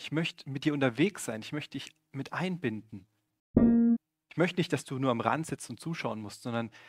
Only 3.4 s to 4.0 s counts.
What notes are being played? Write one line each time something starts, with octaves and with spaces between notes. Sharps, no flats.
A#3